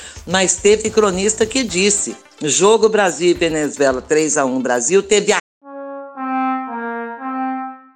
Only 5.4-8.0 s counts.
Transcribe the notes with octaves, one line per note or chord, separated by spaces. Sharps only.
C#4
C4
A#3
C4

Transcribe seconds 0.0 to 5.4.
mas teve cronista que disse: jogo Brasil e Venezuela 3 a 1 Brasil teve a